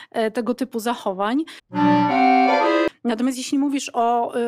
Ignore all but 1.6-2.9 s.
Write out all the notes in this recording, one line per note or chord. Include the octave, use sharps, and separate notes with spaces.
B2 F#3 G3 D4
C4 G4 C#5 F5 F#5
B4 C5 D5 F5 A5
E4 F4 G#4 C5 D5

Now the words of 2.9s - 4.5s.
Natomiast jeśli mówisz o